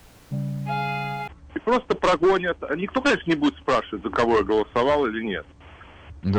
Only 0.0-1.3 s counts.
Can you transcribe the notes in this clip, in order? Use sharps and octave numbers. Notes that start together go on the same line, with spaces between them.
C#3 G3
G#4 F5